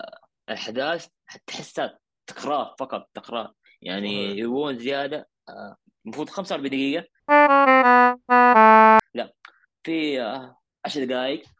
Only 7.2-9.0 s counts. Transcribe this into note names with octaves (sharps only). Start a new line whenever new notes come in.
D4
C#4
C4
B3
B3
A3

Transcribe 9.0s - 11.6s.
لا في آه، 10 دقائق